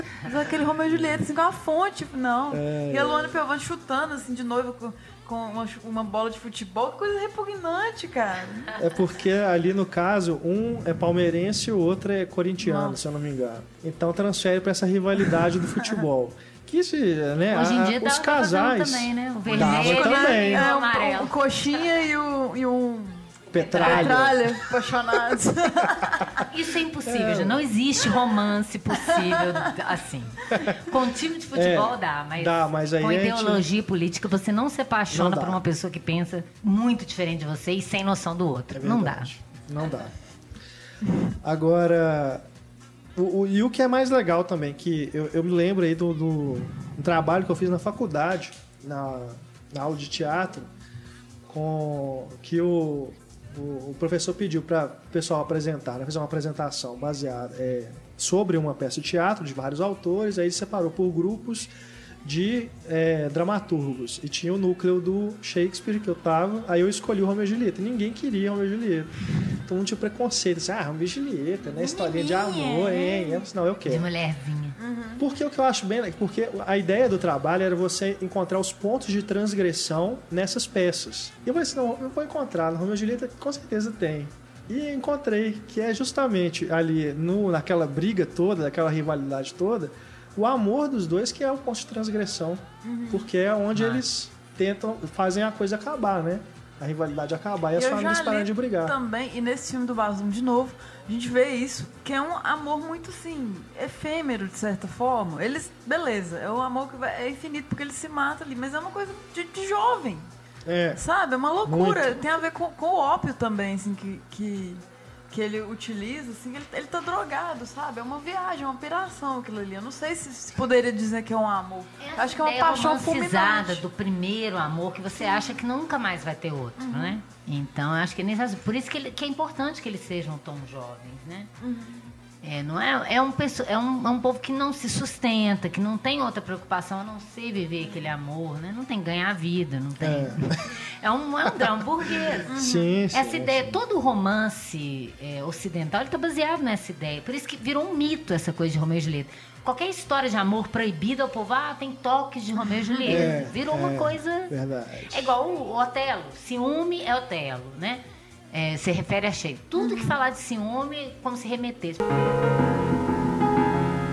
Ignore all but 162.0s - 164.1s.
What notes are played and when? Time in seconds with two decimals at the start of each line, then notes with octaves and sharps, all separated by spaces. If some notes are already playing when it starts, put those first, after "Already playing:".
Already playing: G#3 A#4
162.10 C#3
162.18 B4
162.26 G#3
162.42 C#3 A#4
162.59 F2
162.75 C#3
162.92 F2
163.08 F2
163.24 F2
163.40 F2 G#4
163.57 F2
163.73 C#3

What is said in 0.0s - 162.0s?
Mas aquele Romeu e Julieta, assim, com a fonte, não. É... E a Luana Piovani chutando, assim, de novo com, com uma, uma, bola de futebol, que coisa repugnante, cara. É porque ali no caso, um é palmeirense e o outro é corintiano, Nossa. se eu não me engano. Então transfere para essa rivalidade do futebol que se, né, Hoje em dia a, os casais também, né? O vermelho também. É, o amarelo. O, coxinha e, o, e um Petralha. Petralha, apaixonados. Isso é impossível, é. não existe romance possível assim. Com time de futebol é, dá, mas, dá, mas com ideologia gente... política você não se apaixona não por uma pessoa que pensa muito diferente de você e sem noção do outro. É não dá. Não dá. Agora, o, o, e o que é mais legal também, que eu, eu me lembro aí do, do um trabalho que eu fiz na faculdade, na, na aula de teatro, com que o, o, o professor pediu para o pessoal apresentar, né, fazer uma apresentação baseada é, sobre uma peça de teatro de vários autores, aí ele separou por grupos de é, dramaturgos. E tinha o núcleo do Shakespeare que eu tava, aí eu escolhi o Romeo e Julieta. Ninguém queria Romeo e Julieta mundo tinha preconceito. Assim, ah, e Julieta, né? Historinha de amor, hein? Eu não, eu quero. De mulherzinha. Uhum. Porque o que eu acho bem... Porque a ideia do trabalho era você encontrar os pontos de transgressão nessas peças. E eu falei assim, não, eu vou encontrar. Romeo e Julieta com certeza tem. E encontrei que é justamente ali, no, naquela briga toda, naquela rivalidade toda, o amor dos dois que é o ponto de transgressão. Uhum. Porque é onde ah. eles tentam, fazem a coisa acabar, né? A rivalidade acabar e as famílias pararem de brigar. Também, e nesse filme do Basum de novo, a gente vê isso, que é um amor muito assim, efêmero de certa forma. Eles, beleza, é um amor que vai, é infinito porque eles se matam ali, mas é uma coisa de, de jovem. É. Sabe? É uma loucura. Muito. Tem a ver com, com o ópio também, assim, que, que que ele utiliza, assim, ele, ele tá drogado, sabe? É uma viagem, uma piração aquilo ali. Eu não sei se, se poderia dizer que é um amor. Essa Acho que é uma paixão fulminante. do primeiro amor que você Sim. acha que nunca mais vai ter outro, uhum. né? Então, acho que é nesse, por isso que, ele, que, é importante que eles sejam tão jovens, né? Uhum. É, não é, é, um, é, um, é um povo que não se sustenta, que não tem outra preocupação a não ser viver aquele amor, né? Não tem ganhar vida, não tem. É, é um, é um drama burguês. Uhum. Sim, Essa sim, ideia, sim. todo romance é, ocidental está baseado nessa ideia. Por isso que virou um mito essa coisa de Romeu e Julieta. Qualquer história de amor proibida, o povo, ah, tem toques de Romeu e Julieta. É, virou uma é, coisa. Verdade. É igual o Otelo. Ciúme é Otelo, né? É, se refere a Shakespeare. Tudo que falar de ciúme, como se remetesse.